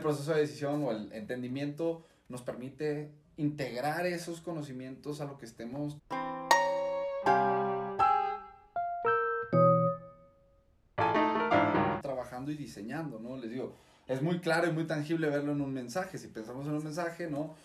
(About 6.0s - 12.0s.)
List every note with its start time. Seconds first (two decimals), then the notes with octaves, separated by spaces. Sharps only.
6.11 E3 C4
6.51 C#5 A#5
7.26 C3 G3 G4 F5 G#5
7.99 G4 G#4 G5 G#5 E6
8.76 F5
9.05 A#4 E6 G6
9.53 B2 E3 C#5 D#6
10.98 A1 F4 A4 G#5
11.14 A3 D#4 E4 A4
11.35 A3 A#4
11.51 A1 G#2 D4 E4 F5 D6
11.74 C#2 G2 D#3 F#3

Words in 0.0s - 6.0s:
proceso de decisión o el entendimiento nos permite integrar esos conocimientos a lo que estemos